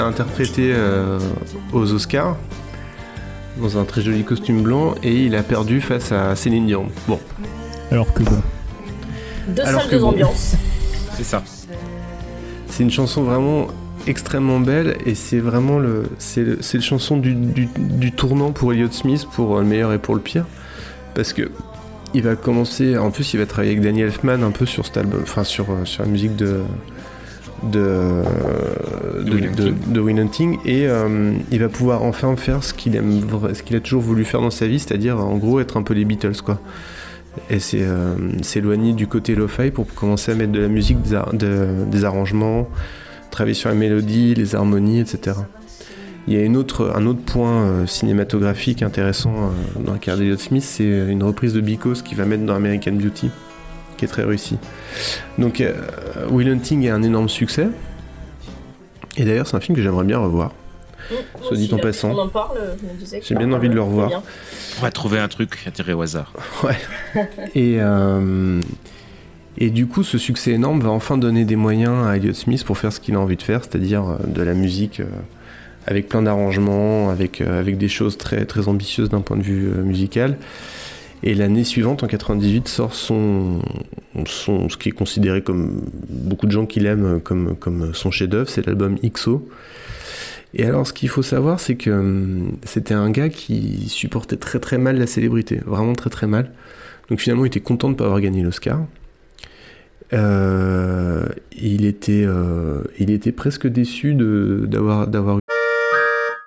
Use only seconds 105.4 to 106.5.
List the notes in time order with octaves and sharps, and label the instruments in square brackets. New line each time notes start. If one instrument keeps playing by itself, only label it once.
[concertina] A#4 D5
[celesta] D#6 G6 G#6